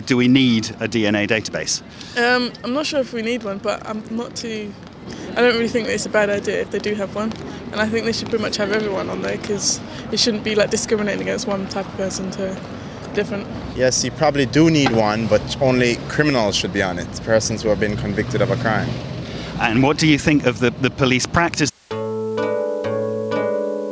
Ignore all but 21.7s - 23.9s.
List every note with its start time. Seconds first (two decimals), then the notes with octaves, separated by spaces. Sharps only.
21.91 A2 A4
22.38 G#3 D4 B4
22.84 A2 C#5
23.31 G#3 D4 B4